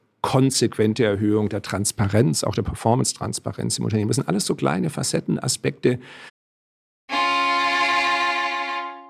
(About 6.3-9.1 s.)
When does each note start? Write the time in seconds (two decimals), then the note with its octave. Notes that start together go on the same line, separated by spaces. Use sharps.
7.10 C#4 F4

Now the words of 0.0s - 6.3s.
konsequente Erhöhung der Transparenz, auch der Performance-Transparenz im Unternehmen. Das sind alles so kleine Facetten, Aspekte,